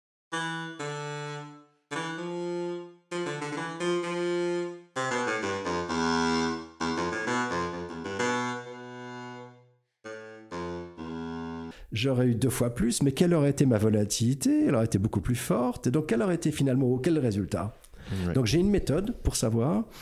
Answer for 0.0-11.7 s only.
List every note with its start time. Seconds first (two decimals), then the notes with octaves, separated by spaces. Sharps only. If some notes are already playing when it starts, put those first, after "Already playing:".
0.33 E3
0.80 D3
1.91 D3
1.95 E3
2.18 F3
3.12 F3
3.26 D3
3.41 D3
3.52 D3
3.57 E3
3.80 F3
4.03 F3
4.96 C3
5.11 B2
5.27 A2
5.42 G2
5.65 F2
5.89 E2
6.80 E2
6.97 F2
7.12 A2
7.27 B2
7.50 F2
7.73 F2
7.89 E2
8.04 G2
8.19 B2
8.66 B2
10.05 A2
10.51 F2
10.98 E2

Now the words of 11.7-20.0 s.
J'aurais eu deux fois plus, mais quelle aurait été ma volatilité? Elle aurait été beaucoup plus forte. Et donc quel aurait été finalement quel résultat? Ouais. donc j'ai une méthode pour savoir